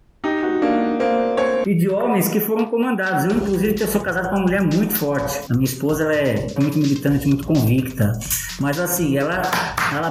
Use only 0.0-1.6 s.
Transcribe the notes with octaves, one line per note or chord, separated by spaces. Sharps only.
D#4 G4
F#4
A#3 D4
A#3 C4
C4 C#5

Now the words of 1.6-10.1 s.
e de homens que foram comandados. Eu, inclusive, eu sou casado com uma mulher muito forte. A minha esposa ela é muito militante, muito convicta. Mas assim, ela, ela